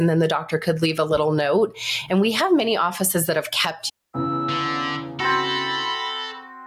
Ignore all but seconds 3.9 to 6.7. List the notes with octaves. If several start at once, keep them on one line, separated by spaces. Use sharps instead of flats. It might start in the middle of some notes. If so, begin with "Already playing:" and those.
E2 C#3 E3 E6
D3
C4 F#4 A4 B5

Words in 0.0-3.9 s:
and then the doctor could leave a little note. And we have many offices that have kept